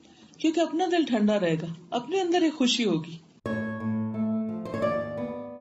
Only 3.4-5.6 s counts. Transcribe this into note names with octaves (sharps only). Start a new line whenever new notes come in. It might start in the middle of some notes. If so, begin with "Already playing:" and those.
A2 C#5
A2
A3
F3
C5
C#5
D#2 D5
B3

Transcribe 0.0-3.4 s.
کیونکہ اپنا دل ٹھنڈا رہے گا، اپنے اندر ایک خوشی ہوگی۔